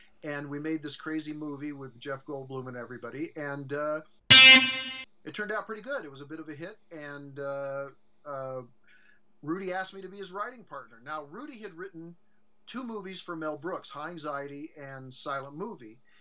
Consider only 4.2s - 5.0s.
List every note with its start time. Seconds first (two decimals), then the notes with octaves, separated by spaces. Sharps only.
4.31 C4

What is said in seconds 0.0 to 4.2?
And we made this crazy movie with Jeff Goldblum and everybody. And uh,